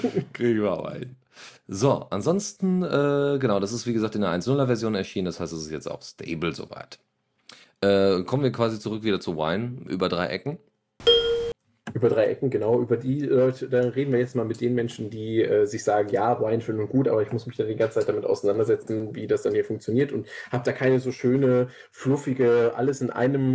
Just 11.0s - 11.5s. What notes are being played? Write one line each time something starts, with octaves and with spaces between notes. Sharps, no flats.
A#4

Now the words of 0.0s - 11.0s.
kriegen wir auch hin. So, ansonsten, äh, genau, das ist wie gesagt in der 1.0er Version erschienen. Das heißt, es ist jetzt auch stable soweit. Äh, kommen wir quasi zurück wieder zu Wine über drei Ecken.